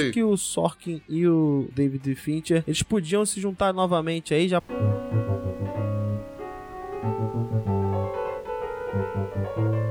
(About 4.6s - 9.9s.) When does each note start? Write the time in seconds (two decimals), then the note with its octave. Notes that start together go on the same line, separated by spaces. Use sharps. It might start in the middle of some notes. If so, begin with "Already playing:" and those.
4.69 B3 C#4
4.80 G#2
4.91 B3
5.11 A2 B3 C#4
5.27 G2
5.44 F#2
5.59 G2
5.65 D4
5.75 G#2 C#4 D#4
6.39 F#4 G#4
6.71 F#4
6.81 G4
6.92 G#4
7.02 A2 G4 A4
7.18 A2
7.34 A#2
7.51 A2
7.65 G2 G4 A4
7.81 G4 A4
7.93 C#5
8.03 C5
8.14 A4 B4
8.25 C5
8.30 A4 B4
8.45 A4 B4
8.61 G#4 A#4
8.77 B4
8.87 A#4
8.93 G2
8.98 A4 B4
9.15 G2
9.31 G2 D5
9.44 C#5
9.56 A2 A#4 C5
9.65 C#5
9.73 C5 D5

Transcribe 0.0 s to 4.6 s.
acho que o Sorkin e o David Fincher, eles podiam se juntar novamente aí, já